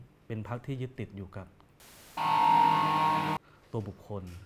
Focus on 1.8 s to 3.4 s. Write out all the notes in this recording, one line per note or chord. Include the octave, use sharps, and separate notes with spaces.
G2 D#3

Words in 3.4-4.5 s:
ตัวบุคคล